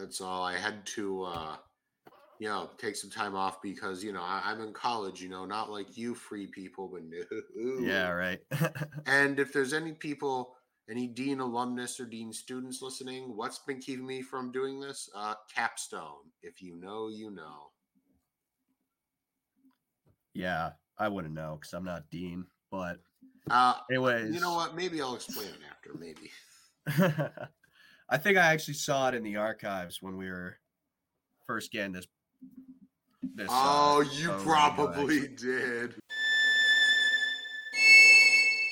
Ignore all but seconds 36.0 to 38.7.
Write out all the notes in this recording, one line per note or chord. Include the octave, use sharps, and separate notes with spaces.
A6
C#7 E7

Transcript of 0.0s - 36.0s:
That's all. I had to, uh, you know, take some time off because you know I, I'm in college. You know, not like you free people, but no. Yeah, right. And if there's any people, any Dean alumnus or Dean students listening, what's been keeping me from doing this? Uh, capstone. If you know, you know. yeah, I wouldn't know because I'm not Dean. But Uh, anyways, you know what? Maybe I'll explain it after. Maybe. I think I actually saw it in the archives when we were first getting this. this Oh, uh, you probably did.